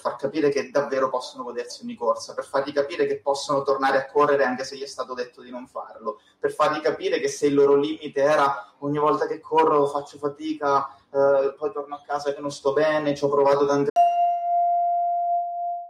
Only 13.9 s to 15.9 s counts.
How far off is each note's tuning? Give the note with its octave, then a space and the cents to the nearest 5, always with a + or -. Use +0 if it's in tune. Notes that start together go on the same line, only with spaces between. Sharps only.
F5 -5